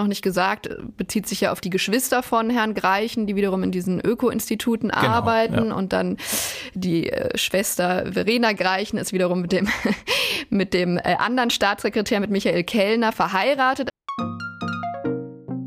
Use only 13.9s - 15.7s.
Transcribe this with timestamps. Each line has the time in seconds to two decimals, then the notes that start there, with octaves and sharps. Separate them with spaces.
14.09 C#6
14.18 G#2 F3 A#3 D#6
14.40 F6
14.61 G#2 F3 A#3 D#6
14.68 F6
14.73 D#6
14.83 F5
14.94 C#5
15.04 C3 F#3 C4 D#4 A#4
15.48 C3 F#3 C4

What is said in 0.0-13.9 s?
noch nicht gesagt, bezieht sich ja auf die Geschwister von Herrn Greichen, die wiederum in diesen Öko-Instituten genau, arbeiten ja. und dann die äh, Schwester Verena Greichen ist wiederum mit dem, mit dem äh, anderen Staatssekretär, mit Michael Kellner, verheiratet.